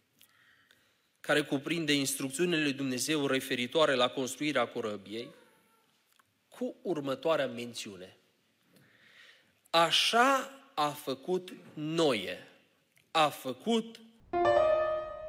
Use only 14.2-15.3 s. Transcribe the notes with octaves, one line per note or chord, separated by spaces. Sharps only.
F4
D5
D#5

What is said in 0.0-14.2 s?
care cuprinde instrucțiunile lui Dumnezeu referitoare la construirea corăbiei, cu următoarea mențiune. Așa a făcut Noie, a făcut